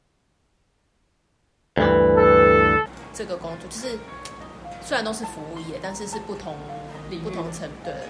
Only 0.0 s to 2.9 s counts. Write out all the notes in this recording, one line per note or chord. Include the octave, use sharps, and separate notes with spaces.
D2 G2 E3 B4
A4